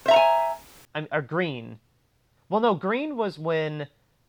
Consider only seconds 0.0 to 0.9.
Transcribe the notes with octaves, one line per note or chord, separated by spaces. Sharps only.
C5 E5 F#5 G#5 A#5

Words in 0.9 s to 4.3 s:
I'm, or green. Well, no, green was when